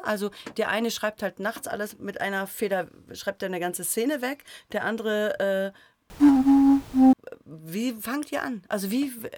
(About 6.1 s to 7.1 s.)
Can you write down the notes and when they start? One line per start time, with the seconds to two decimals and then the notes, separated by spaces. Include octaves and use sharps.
6.21 D4
6.29 C#4
6.36 C4
6.44 C#4
6.94 C4